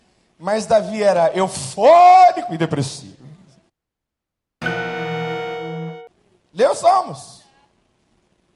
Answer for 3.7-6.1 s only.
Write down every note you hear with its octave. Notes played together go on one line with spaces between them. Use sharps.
B1 E3 F3 A#4 F#5 F#6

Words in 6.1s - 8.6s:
Lê os Salmos.